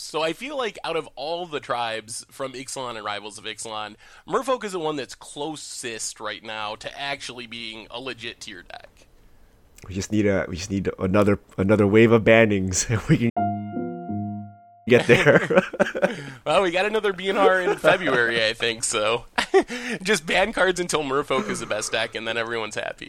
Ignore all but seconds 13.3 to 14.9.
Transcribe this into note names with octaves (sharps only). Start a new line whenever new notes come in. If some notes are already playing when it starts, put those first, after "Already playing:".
G#2 F5
F3 B3
G#2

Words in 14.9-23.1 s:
get there. well, we got another BNR in February, I think. So just ban cards until Merfolk is the best deck, and then everyone's happy.